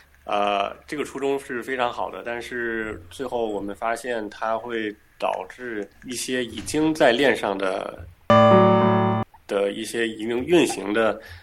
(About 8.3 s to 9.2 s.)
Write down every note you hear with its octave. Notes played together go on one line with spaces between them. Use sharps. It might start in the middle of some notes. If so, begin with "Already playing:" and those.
Already playing: A2 D5
F#3
A2